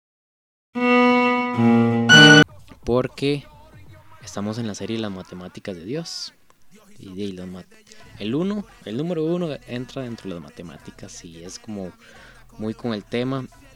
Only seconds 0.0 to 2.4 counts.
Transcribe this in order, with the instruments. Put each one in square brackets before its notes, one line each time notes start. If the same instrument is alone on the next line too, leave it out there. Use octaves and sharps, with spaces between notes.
[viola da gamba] B3
A#2
[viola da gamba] D#3 A3 D4 [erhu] F#6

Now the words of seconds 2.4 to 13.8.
Porque estamos en la serie Las Matemáticas de Dios. Y de el uno, el número uno entra dentro de las matemáticas y es como muy con el tema.